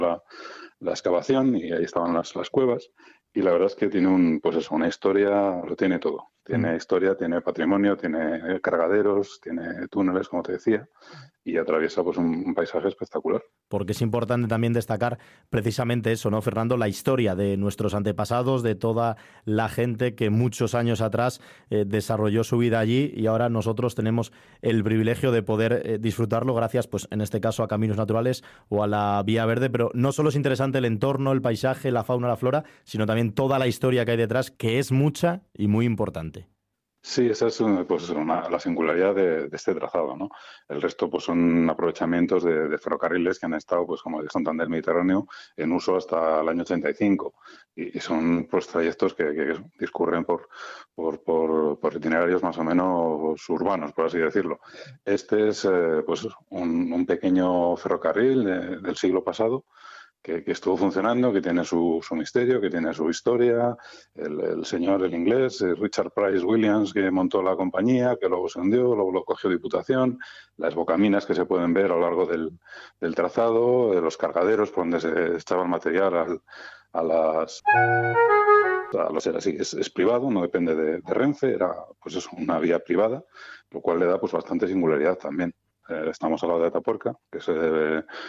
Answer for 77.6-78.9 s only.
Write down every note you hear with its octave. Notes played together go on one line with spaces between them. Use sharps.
G#5
A#2 F#5
F#5
F#5
A#4
G#4
G#4
F#4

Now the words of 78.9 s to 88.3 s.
a los era así, es, privado, no depende de, Renfe, era pues es una vía privada, lo cual le da pues bastante singularidad también. Eh, estamos al lado de Atapuerca, que es el